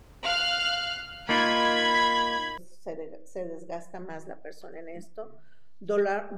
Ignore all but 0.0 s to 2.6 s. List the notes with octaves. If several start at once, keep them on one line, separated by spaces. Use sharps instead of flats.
F5 F6 F#6
A#3 D#4 F4 B5 G#6